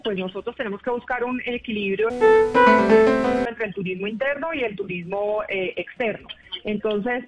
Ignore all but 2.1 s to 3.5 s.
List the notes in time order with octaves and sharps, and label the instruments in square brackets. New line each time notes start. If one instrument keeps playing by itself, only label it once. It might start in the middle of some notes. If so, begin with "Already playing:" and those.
Already playing: [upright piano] B3
[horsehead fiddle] A4
[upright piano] C4 [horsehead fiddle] B4
[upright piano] A3
G3
[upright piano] A3 [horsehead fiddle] A4
[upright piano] C4
B3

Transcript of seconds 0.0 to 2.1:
pues nosotros tenemos que buscar un equilibrio